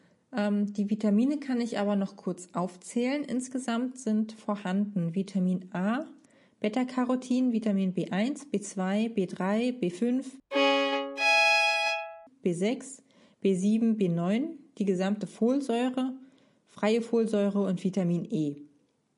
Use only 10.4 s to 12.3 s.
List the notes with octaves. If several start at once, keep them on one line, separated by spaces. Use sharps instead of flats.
C#4 G#4
E5 G#5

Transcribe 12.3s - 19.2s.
B6, B7, B9, die gesamte Folsäure, freie Folsäure und Vitamin E.